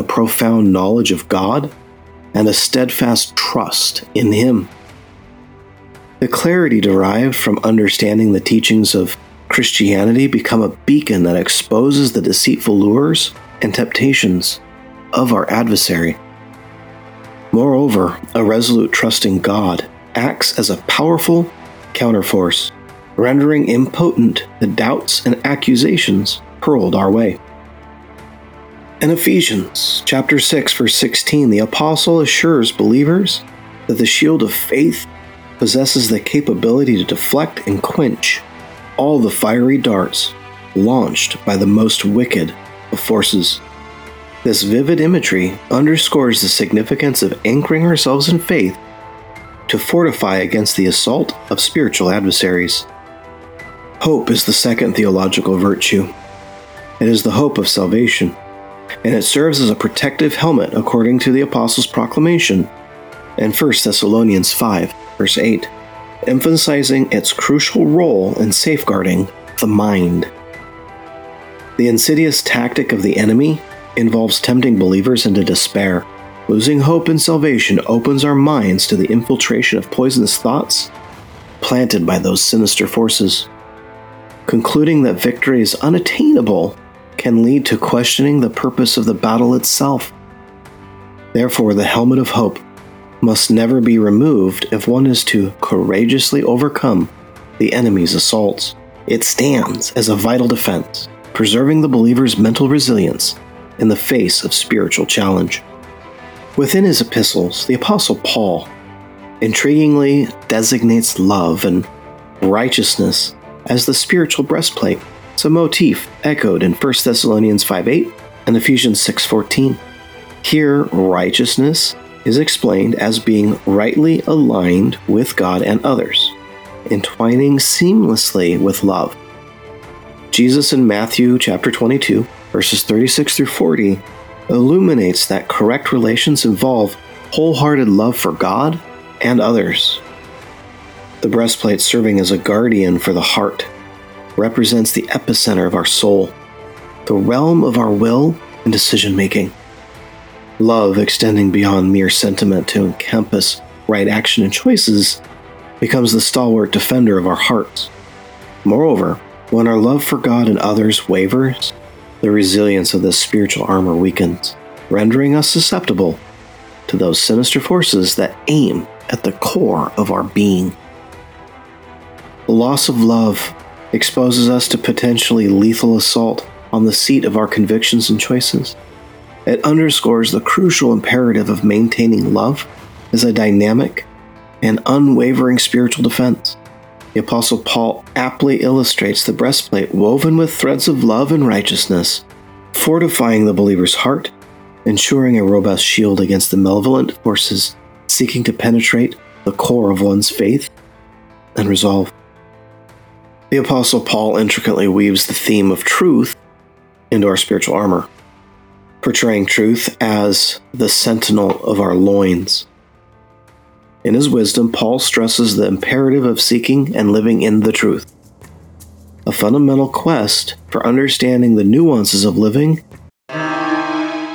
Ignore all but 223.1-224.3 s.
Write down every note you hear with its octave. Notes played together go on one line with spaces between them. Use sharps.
C3 D#3 D#4 E4 G#5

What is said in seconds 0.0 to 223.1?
profound knowledge of God and a steadfast trust in Him. The clarity derived from understanding the teachings of Christianity become a beacon that exposes the deceitful lures and temptations of our adversary. Moreover, a resolute trust in God acts as a powerful counterforce, rendering impotent the doubts and accusations hurled our way. In Ephesians chapter 6 verse 16, the apostle assures believers that the shield of faith possesses the capability to deflect and quench all the fiery darts launched by the most wicked of forces. This vivid imagery underscores the significance of anchoring ourselves in faith to fortify against the assault of spiritual adversaries. Hope is the second theological virtue. It is the hope of salvation, and it serves as a protective helmet according to the Apostles' proclamation in 1 Thessalonians 5 verse 8, emphasizing its crucial role in safeguarding the mind. The insidious tactic of the enemy involves tempting believers into despair. Losing hope in salvation opens our minds to the infiltration of poisonous thoughts planted by those sinister forces. Concluding that victory is unattainable can lead to questioning the purpose of the battle itself. Therefore, the helmet of hope must never be removed if one is to courageously overcome the enemy's assaults. It stands as a vital defense, preserving the believer's mental resilience in the face of spiritual challenge. Within his epistles, the Apostle Paul intriguingly designates love and righteousness as the spiritual breastplate. It's a motif echoed in 1 Thessalonians 5:8 and Ephesians 6:14. Here, righteousness is explained as being rightly aligned with God and others, entwining seamlessly with love. Jesus in Matthew chapter 22, verses 36 through 40, illuminates that correct relations involve wholehearted love for God and others. The breastplate serving as a guardian for the heart represents the epicenter of our soul, the realm of our will and decision making. Love, extending beyond mere sentiment to encompass right action and choices, becomes the stalwart defender of our hearts. Moreover, when our love for God and others wavers, the resilience of this spiritual armor weakens, rendering us susceptible to those sinister forces that aim at the core of our being. The loss of love exposes us to potentially lethal assault on the seat of our convictions and choices. It underscores the crucial imperative of maintaining love as a dynamic and unwavering spiritual defense. The Apostle Paul aptly illustrates the breastplate woven with threads of love and righteousness, fortifying the believer's heart, ensuring a robust shield against the malevolent forces seeking to penetrate the core of one's faith and resolve. The Apostle Paul intricately weaves the theme of truth into our spiritual armor, portraying truth as the sentinel of our loins. In his wisdom, Paul stresses the imperative of seeking and living in the truth, a fundamental quest for understanding the nuances of living